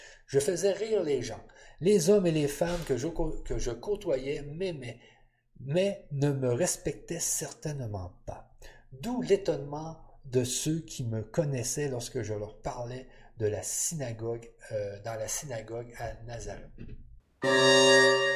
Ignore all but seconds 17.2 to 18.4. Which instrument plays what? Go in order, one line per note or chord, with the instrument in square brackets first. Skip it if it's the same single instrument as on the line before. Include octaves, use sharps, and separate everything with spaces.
[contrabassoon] C3 [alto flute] C#5 [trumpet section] D5 A#5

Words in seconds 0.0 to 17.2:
Je faisais rire les gens. Les hommes et les femmes que je, que je côtoyais m'aimaient, mais ne me respectaient certainement pas. D'où l'étonnement de ceux qui me connaissaient lorsque je leur parlais de la synagogue, euh, dans la synagogue à Nazareth.